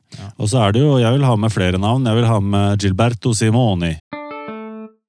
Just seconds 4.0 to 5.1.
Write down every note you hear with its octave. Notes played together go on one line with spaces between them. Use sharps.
D4
A4
A3